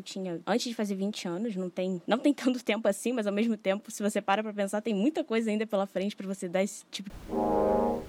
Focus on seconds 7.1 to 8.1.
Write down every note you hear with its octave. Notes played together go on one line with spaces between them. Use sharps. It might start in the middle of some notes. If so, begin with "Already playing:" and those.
D#2 G#2